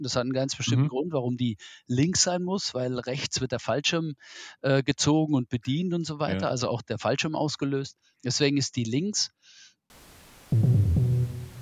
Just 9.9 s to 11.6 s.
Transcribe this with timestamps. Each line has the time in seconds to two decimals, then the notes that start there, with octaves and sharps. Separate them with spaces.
10.52 A2
10.63 B2
10.74 G2
10.85 E2
10.96 B2